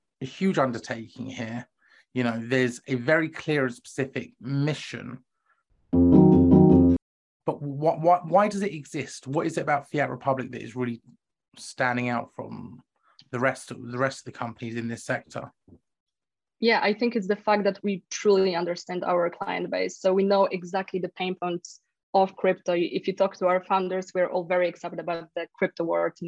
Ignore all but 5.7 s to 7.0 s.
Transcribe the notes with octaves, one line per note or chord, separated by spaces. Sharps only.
F2
D#3 F#3
F2
D#3 F#3
F2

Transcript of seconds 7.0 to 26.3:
but what, what, why does it exist? What is it about Fiat Republic that is really standing out from the rest of the rest of the companies in this sector? Yeah, I think it's the fact that we truly understand our client base. So we know exactly the pain points of crypto. If you talk to our founders, we're all very excited about the crypto world, you